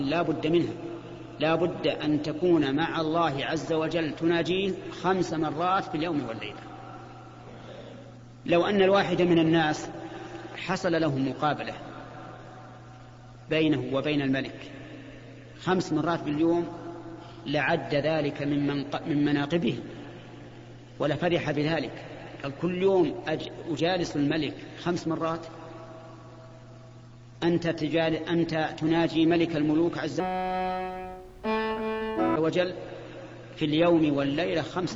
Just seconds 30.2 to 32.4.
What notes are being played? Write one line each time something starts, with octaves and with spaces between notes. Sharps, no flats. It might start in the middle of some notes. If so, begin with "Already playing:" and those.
Already playing: F#3
A3
A3
B2 F#3 B3 E4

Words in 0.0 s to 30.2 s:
لا بد منها. لا بد أن تكون مع الله عز وجل تناجيه خمس مرات في اليوم والليلة. لو أن الواحد من الناس حصل له مقابلة بينه وبين الملك خمس مرات باليوم لعد ذلك من, من, من مناقبه ولفرح بذلك. كل يوم أجالس الملك خمس مرات. أنت, تجال أنت تناجي ملك الملوك عز